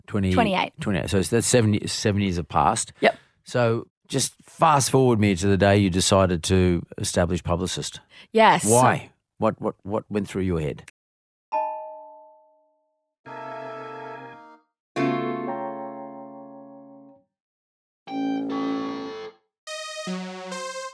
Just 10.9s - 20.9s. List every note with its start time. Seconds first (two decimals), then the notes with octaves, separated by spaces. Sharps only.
11.52 D4 D#5 A5 B5
13.26 C3 A#3 D#4 A4 A#4 E5 F5 G#5
14.96 C#3 A3 B3 F4 F#4 A4
15.47 C#5 G5 A#5
18.08 A1 C#4 G5
18.50 A4 G5
19.67 D#5
20.07 F#3
20.51 C5